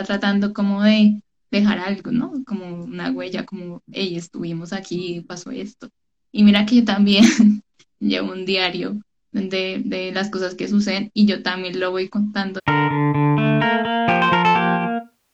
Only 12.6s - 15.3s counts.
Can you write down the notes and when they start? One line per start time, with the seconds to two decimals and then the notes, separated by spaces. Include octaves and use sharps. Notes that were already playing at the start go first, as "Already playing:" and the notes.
12.68 D3 A#4
12.90 D3
13.14 D3
13.38 A3
13.61 A#3 A#4
13.85 A#3
14.08 F3 G4
14.22 C5
14.32 F3 A#4
14.45 A4
14.55 A#3 G4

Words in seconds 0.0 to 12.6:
tratando como de dejar algo, ¿no? Como una huella, como, hey, estuvimos aquí, pasó esto. Y mira que yo también llevo un diario de, de las cosas que suceden y yo también lo voy contando